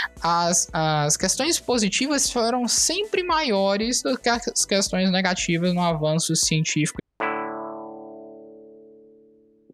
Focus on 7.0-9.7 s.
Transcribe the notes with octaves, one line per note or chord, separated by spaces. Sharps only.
A2 D3 E4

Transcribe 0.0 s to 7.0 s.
as, as questões positivas foram sempre maiores do que as questões negativas no avanço científico